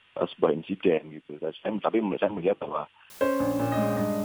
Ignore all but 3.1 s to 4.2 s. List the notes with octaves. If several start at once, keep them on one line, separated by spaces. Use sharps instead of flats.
C#4 C5
A#1
A#2
D#5
G#3
G2 D#5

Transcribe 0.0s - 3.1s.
sebuah insiden gitu. Saya, tapi saya melihat bahwa